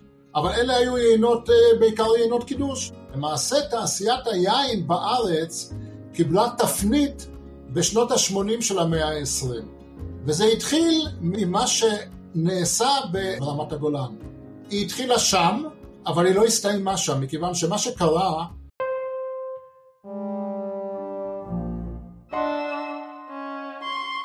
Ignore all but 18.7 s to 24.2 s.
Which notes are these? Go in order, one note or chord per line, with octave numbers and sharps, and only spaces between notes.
C5
G3 G#3
D4
A#1 F3
D4 D#5 F#5 C6 E6
C#4
C6 C#6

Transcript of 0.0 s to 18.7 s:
אבל אלה היו יינות, אה, בעיקר יינות קידוש. למעשה תעשיית היין בארץ קיבלה תפנית בשנות ה-80 של המאה ה-20. וזה התחיל ממה שנעשה ברמת הגולן. היא התחילה שם, אבל היא לא הסתיימה שם, מכיוון שמה שקרה